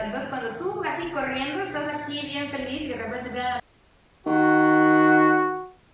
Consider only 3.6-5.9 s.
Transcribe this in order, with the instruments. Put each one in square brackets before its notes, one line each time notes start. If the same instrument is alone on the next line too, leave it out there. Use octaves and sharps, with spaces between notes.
[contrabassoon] D#3 [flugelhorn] F#4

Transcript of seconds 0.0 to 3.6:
Entonces, cuando tú así corriendo, estás aquí bien feliz y de repente te van a